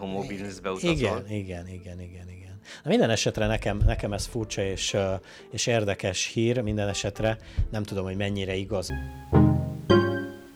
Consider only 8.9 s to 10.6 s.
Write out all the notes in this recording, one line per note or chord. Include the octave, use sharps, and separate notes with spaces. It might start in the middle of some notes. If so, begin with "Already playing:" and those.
Already playing: C#2 C3 G#5
F2 C3 D#3 G#3
G#2 G3 C#4 F4 G6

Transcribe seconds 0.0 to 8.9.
homobizniszbe utazol? Igen, igen, igen, igen, igen. Na minden esetre nekem, nekem ez furcsa és, és érdekes hír, minden esetre nem tudom, hogy mennyire igaz